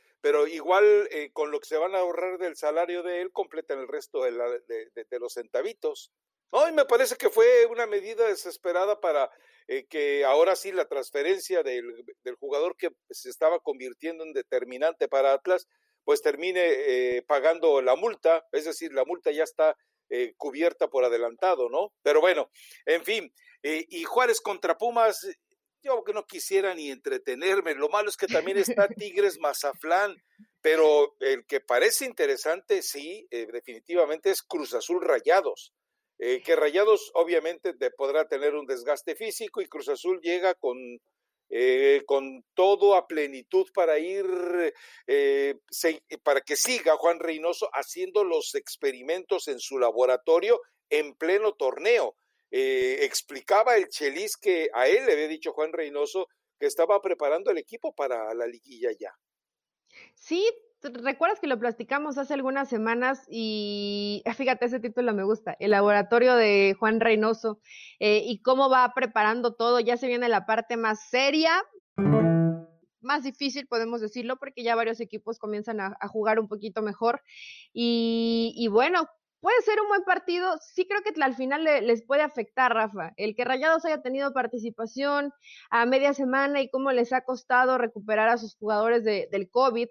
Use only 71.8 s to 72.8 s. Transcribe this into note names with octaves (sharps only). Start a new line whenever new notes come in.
G3
D3
A3
E3